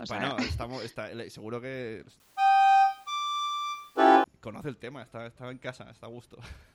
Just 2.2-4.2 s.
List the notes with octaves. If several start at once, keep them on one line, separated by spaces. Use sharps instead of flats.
G5 D#6
D6
C#4 E4 F4 G4 A4 B4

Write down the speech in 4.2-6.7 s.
conoce el tema, está, está en casa, está a gusto.